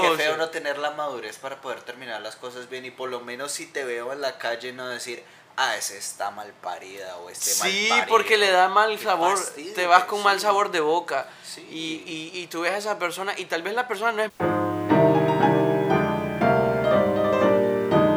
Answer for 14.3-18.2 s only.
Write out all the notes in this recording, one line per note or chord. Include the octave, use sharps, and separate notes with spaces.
G#2 F3 G#3 C4
C2 C3 D#3 G3 D4 A#5
G#5
A#5
C2 C3 D#3 G3 D4 G#5
F2 D3 G#3 D4 G5
D2 C3 G3 A#3 F5
D#5
G#2 G3 C4 D5
D#5
D5
C5
A#2 G3 A#3 D4 D5
F2 D3 G#3 D#4 D#5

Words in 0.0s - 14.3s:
José. feo no tener la madurez para poder terminar las cosas bien y por lo menos si te veo en la calle no decir, ah, ese está mal parida o este mal Sí, parido". porque le da mal Qué sabor, fastidio, te vas con mal sí. sabor de boca Sí. y, y, y tú ves a esa persona y tal vez la persona no es